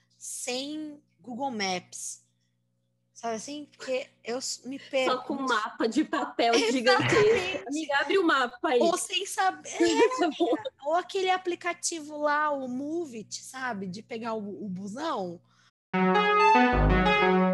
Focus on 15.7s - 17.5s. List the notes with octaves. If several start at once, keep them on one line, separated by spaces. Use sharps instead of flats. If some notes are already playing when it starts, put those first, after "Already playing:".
F#3
G#4
A5
B3
G#1
F#3
G#4
F#3